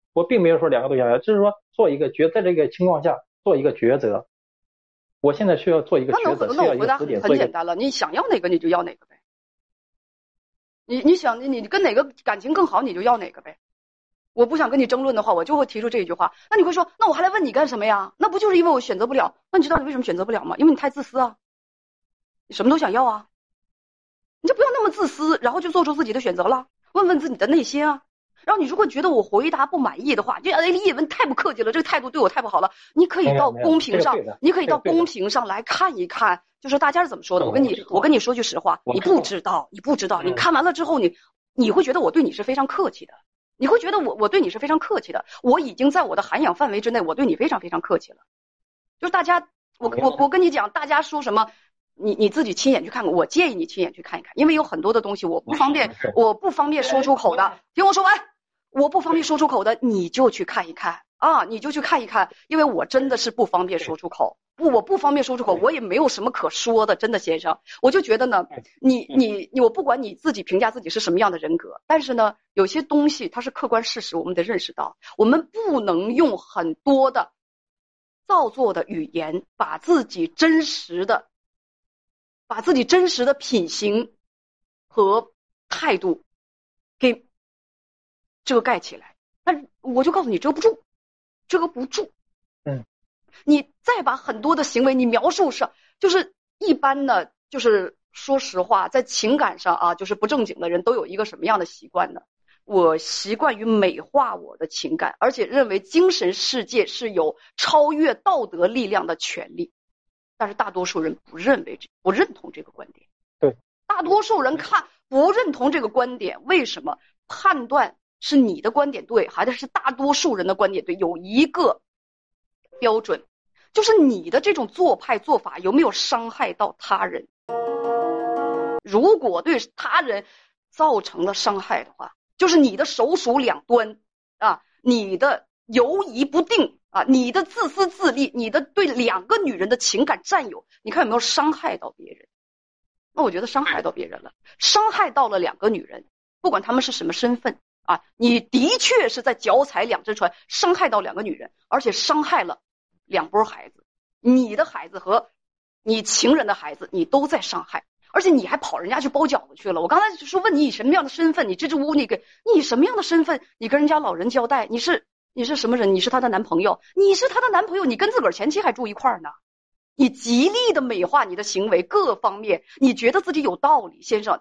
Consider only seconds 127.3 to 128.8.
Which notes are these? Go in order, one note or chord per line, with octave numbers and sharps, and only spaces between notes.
A#3
C#4
A#3
E4
A#3
C#4
A#3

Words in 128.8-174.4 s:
如果对他人造成了伤害的话，就是你的手鼠两端啊，你的犹疑不定。啊，你的自私自利，你的对两个女人的情感占有，你看有没有伤害到别人？那我觉得伤害到别人了，伤害到了两个女人，不管她们是什么身份啊，你的确是在脚踩两只船，伤害到两个女人，而且伤害了两波孩子，你的孩子和你情人的孩子，你都在伤害，而且你还跑人家去包饺子去了。我刚才就是问你以什么样的身份，你支支吾吾，你给你以什么样的身份，你跟人家老人交代，你是？你是什么人？你是她的男朋友，你是她的男朋友，你跟自个儿前妻还住一块儿呢？你极力的美化你的行为，各方面你觉得自己有道理，先生。